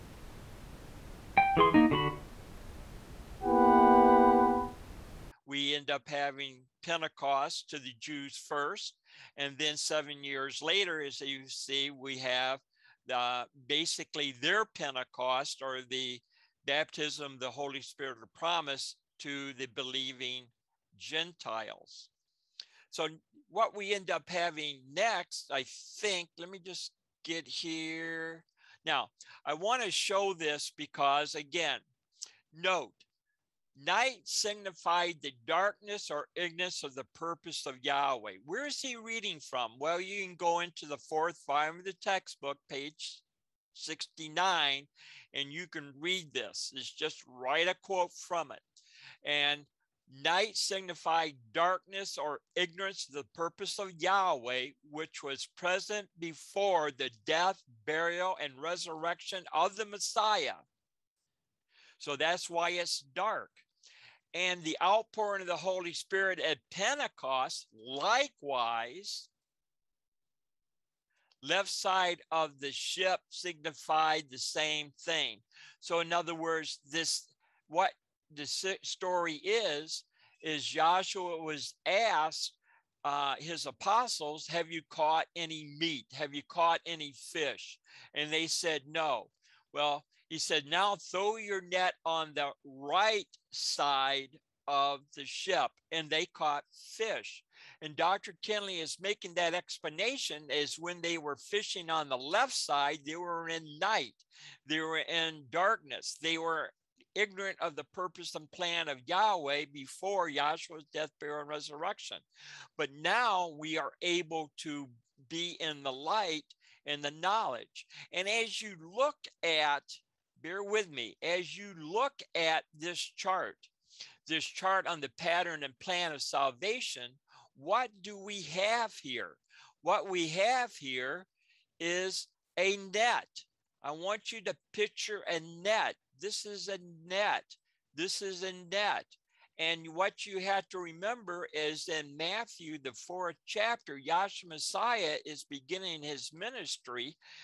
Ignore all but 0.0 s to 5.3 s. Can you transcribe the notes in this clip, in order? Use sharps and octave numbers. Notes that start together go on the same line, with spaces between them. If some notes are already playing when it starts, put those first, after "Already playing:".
G5
E3 G#4 C6
A#3 D#4
D3 F#4 B5
A#3 B3 E4 G4 B4 F#5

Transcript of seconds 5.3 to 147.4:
we end up having Pentecost to the Jews first. And then seven years later, as you see, we have uh, basically their Pentecost or the baptism, the Holy Spirit of promise to the believing Gentiles. So what we end up having next, I think, let me just get here. Now, I want to show this because again, note, night signified the darkness or ignorance of the purpose of Yahweh. Where is he reading from? Well, you can go into the fourth volume of the textbook, page 69, and you can read this. It's just write a quote from it. And Night signified darkness or ignorance of the purpose of Yahweh, which was present before the death, burial, and resurrection of the Messiah. So that's why it's dark. And the outpouring of the Holy Spirit at Pentecost, likewise, left side of the ship signified the same thing. So, in other words, this what the story is, is Yahshua was asked uh, his apostles, Have you caught any meat? Have you caught any fish? And they said, No. Well, he said, Now throw your net on the right side of the ship. And they caught fish. And Dr. Kinley is making that explanation is when they were fishing on the left side, they were in night, they were in darkness, they were ignorant of the purpose and plan of Yahweh before Yahshua's death, burial, and resurrection. But now we are able to be in the light and the knowledge. And as you look at, bear with me, as you look at this chart, this chart on the pattern and plan of salvation, what do we have here? What we have here is a net. I want you to picture a net this is a net. This is a net. And what you have to remember is in Matthew, the fourth chapter, Yahshua Messiah is beginning his ministry